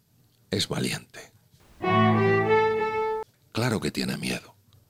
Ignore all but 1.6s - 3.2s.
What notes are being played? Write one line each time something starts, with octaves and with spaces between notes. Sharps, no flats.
A2 E3 F#4
G4
A4
A4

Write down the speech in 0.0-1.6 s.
es valiente,